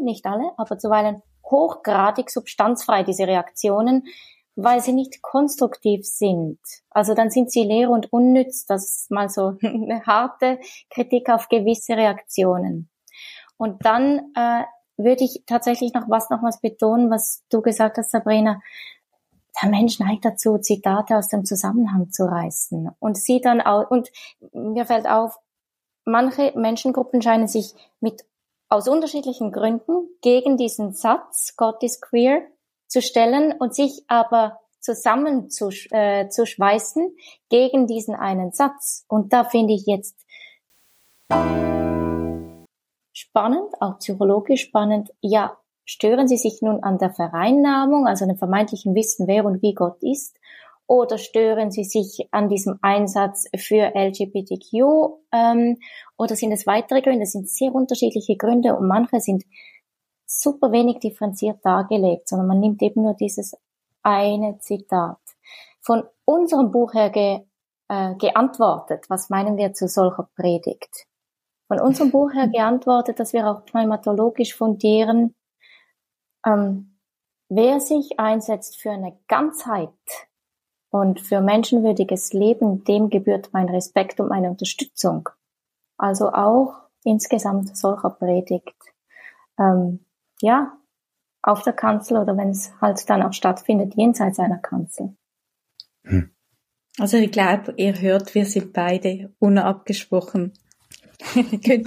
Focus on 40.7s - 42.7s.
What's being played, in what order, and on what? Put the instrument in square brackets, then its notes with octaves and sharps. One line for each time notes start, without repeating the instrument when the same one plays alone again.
[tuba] E2 [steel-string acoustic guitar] D4 D#4 [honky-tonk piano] E5 G5 B5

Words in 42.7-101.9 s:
spannend, auch psychologisch spannend, ja, stören Sie sich nun an der Vereinnahmung, also dem vermeintlichen Wissen, wer und wie Gott ist, oder stören Sie sich an diesem Einsatz für LGBTQ, ähm, oder sind es weitere Gründe? Das sind sehr unterschiedliche Gründe und manche sind super wenig differenziert dargelegt, sondern man nimmt eben nur dieses eine Zitat. Von unserem Buch her ge, äh, geantwortet, was meinen wir zu solcher Predigt? Von unserem Buch her geantwortet, dass wir auch pneumatologisch fundieren, ähm, wer sich einsetzt für eine Ganzheit und für menschenwürdiges Leben, dem gebührt mein Respekt und meine Unterstützung. Also auch insgesamt solcher Predigt. Ähm, ja, auf der Kanzel oder wenn es halt dann auch stattfindet, jenseits einer Kanzel. Hm. Also ich glaube, ihr hört, wir sind beide unabgesprochen. Könnt